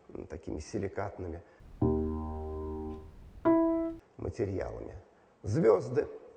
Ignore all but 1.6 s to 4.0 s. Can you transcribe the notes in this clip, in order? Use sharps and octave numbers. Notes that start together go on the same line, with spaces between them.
D#2
E4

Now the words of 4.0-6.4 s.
материалами. Звезды.